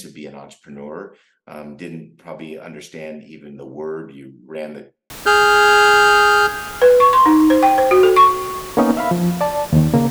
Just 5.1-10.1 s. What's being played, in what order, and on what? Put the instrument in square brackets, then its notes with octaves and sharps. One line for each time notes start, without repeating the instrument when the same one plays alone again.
[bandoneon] G#4 F6 G6
[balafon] B4
C#6
C6
D#4
C5
G5
C5
F#4
A4
C#6
[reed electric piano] A#3 B3 C#4 D#4
E5 F5 B5
F3
D5 A5
D#2 D#3
C#3 A#3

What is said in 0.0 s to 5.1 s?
to be an entrepreneur. Um, didn't probably understand even the word. You ran the